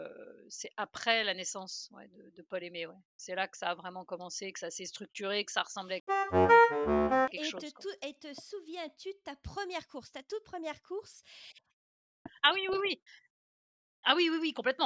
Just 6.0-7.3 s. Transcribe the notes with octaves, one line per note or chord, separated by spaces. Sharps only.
G4
F#2
A#4
D3
D2
C4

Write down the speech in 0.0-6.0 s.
c'est après la naissance de, Paul Aimé. Ouais. C'est là que ça a vraiment commencé, que ça s'est structuré, que ça ressemblait à